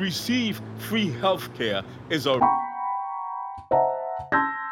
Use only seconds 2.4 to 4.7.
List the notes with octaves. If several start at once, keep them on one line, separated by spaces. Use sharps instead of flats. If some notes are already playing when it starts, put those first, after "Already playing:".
F#5 G5 A#5 B5 C#6
C5 D#5 E5 F#5 A5 A#5
A5 C6 E6 G6 G#6 A#6